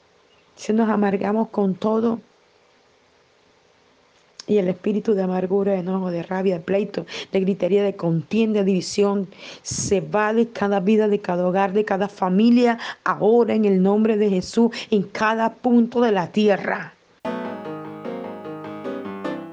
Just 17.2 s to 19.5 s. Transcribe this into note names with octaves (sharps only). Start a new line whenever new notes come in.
F#3 A3 B3
G#2
D#3
G#2
F#3 A#3 C4
G#2
D#3
G#2
G3 B3 C#4
G2
E3 C4 D4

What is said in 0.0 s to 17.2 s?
Si nos amargamos con todo, y el espíritu de amargura, de enojo, de rabia, de pleito, de gritería, de contienda, de división, se va de cada vida, de cada hogar, de cada familia, ahora en el nombre de Jesús, en cada punto de la tierra.